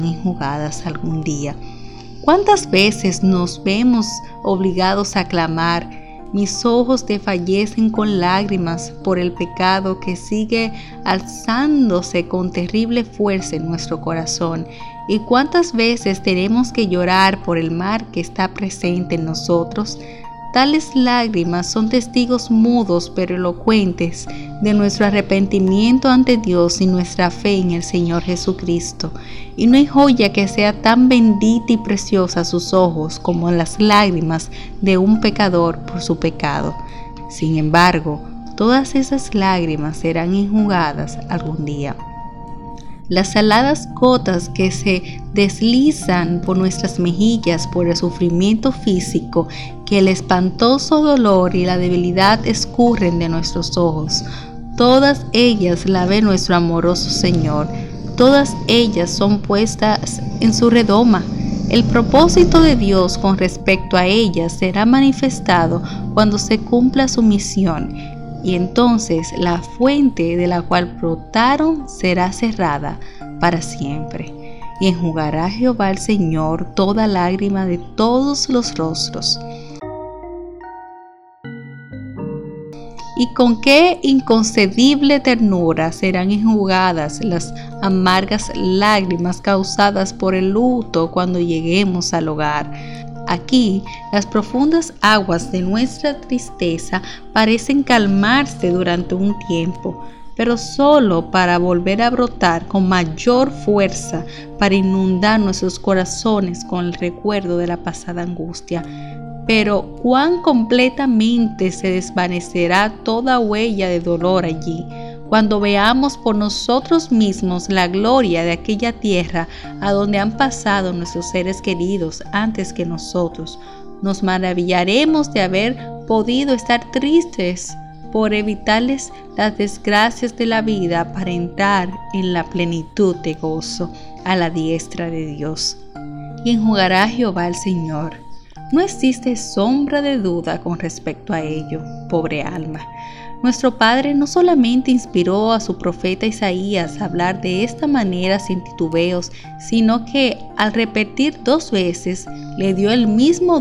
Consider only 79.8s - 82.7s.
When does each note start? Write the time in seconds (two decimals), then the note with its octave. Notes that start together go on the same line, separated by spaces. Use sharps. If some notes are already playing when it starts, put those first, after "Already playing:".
79.81 G#1 D#4 F#4 D#5 A#5
80.23 F4
80.61 F#5 A#5
81.44 C#3 A#3 F#6 B6
81.91 G#1 G#2 C4 B6
82.16 D3 D#3 F#3 G#3 D4 A#4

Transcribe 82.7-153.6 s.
Y con qué inconcebible ternura serán enjugadas las amargas lágrimas causadas por el luto cuando lleguemos al hogar. Aquí las profundas aguas de nuestra tristeza parecen calmarse durante un tiempo, pero solo para volver a brotar con mayor fuerza, para inundar nuestros corazones con el recuerdo de la pasada angustia. Pero cuán completamente se desvanecerá toda huella de dolor allí, cuando veamos por nosotros mismos la gloria de aquella tierra a donde han pasado nuestros seres queridos antes que nosotros, Nos maravillaremos de haber podido estar tristes por evitarles las desgracias de la vida para entrar en la plenitud de gozo a la diestra de Dios. Y enjugará Jehová el Señor. No existe sombra de duda con respecto a ello, pobre alma. Nuestro Padre no solamente inspiró a su profeta Isaías a hablar de esta manera sin titubeos, sino que al repetir dos veces le dio el mismo